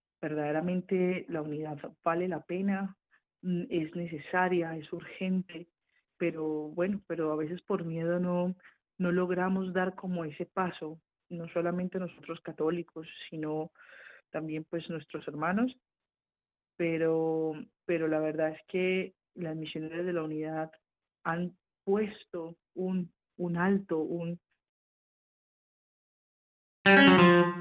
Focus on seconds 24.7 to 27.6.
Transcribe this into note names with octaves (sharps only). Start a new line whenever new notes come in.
G3
C#4
F#3
F3